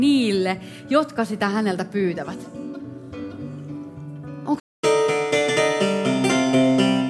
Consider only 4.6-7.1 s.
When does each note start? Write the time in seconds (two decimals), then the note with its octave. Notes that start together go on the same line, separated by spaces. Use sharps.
4.84 D3 D#4
5.08 D3
5.32 D3 D4
5.48 D4
5.57 D3 D#4
5.81 G3
6.05 C3
6.24 G4
6.29 C3 F4
6.53 C3
6.79 G3